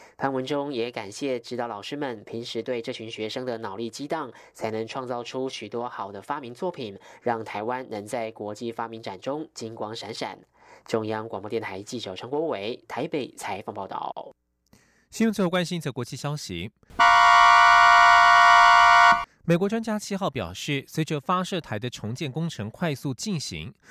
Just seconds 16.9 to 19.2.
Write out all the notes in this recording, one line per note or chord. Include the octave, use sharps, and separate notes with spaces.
F5 A#5 B5 C#6 D6 F#6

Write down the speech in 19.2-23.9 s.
美国专家七号表示，随着发射台的重建工程快速进行，